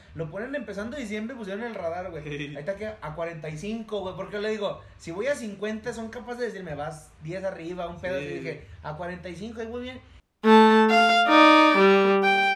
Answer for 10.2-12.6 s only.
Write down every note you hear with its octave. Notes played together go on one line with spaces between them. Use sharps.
A3 A5
F5
D#4 D5
G3
G5